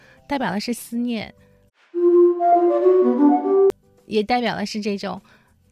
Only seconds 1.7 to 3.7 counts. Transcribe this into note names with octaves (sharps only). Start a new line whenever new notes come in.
F4
F4
F5
F4
D5
F#4
B3
D4
F#5
G4